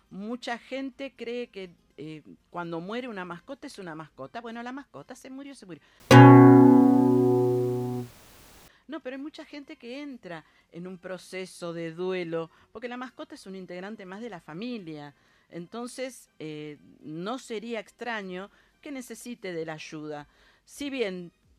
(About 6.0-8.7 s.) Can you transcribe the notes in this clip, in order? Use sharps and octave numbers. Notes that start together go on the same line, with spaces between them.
B2 C#4